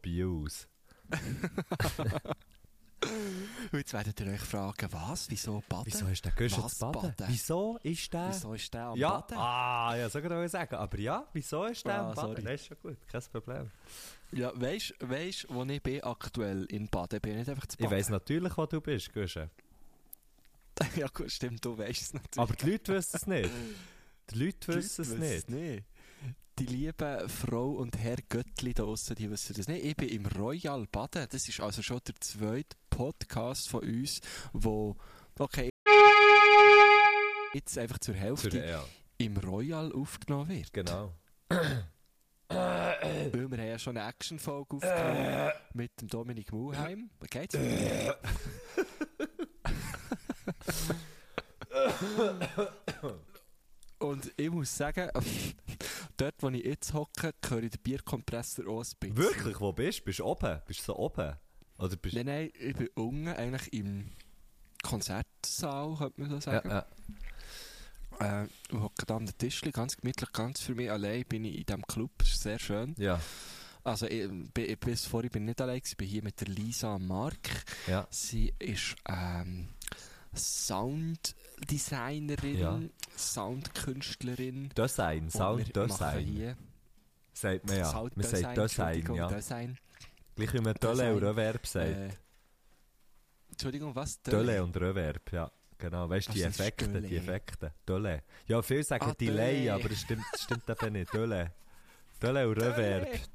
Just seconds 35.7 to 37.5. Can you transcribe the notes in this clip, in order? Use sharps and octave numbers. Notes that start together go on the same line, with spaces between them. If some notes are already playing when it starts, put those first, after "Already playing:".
G#4 D7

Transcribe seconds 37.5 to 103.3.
jetzt einfach zur Hälfte Zur- ja. im Royal aufgenommen wird. Genau. Weil wir haben ja schon eine Action-Folge aufgenommen mit dem Dominik Muheim. Wie geht's? Und ich muss sagen, dort, wo ich jetzt hocke, höre ich den Bierkompressor auch ein bisschen. Wirklich, wo bist du? Bist du oben? Bist du so oben? Oder bist Nein, nein, ich bin unten, eigentlich im Konzertsaal, könnte man so ja, sagen. ja. Äh, und hocke da an den Tischli, ganz gemütlich, ganz für mich allein bin ich in diesem Club, das ist sehr schön. ja, Also, ich, bin- bis vorhin bin ich nicht allein, ich bin hier mit der Lisa Mark. ja. Sie ist ähm, Sounddesignerin, Ja. Soundkünstlerin. Design, Sounddesign. Sagt man ja. Man Sounddesign, sagt Design, ja. Design. Gleich wie man Dölle und. Reverb sagt. Äh, Entschuldigung, was? Dölle und Reverb, ja. Genau, weißt du, die Effekte, die Effekte. Dölle. Ja, viele sagen Ah, Delay, aber das stimmt, das stimmt eben nicht. Dölle. Dölle und Reverb.